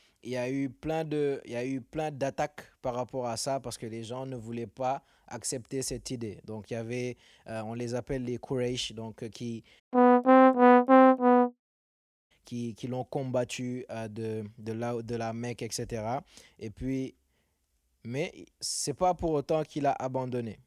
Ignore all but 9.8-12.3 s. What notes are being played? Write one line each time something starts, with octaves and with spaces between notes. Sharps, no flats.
B3
C4
B3
C4
B3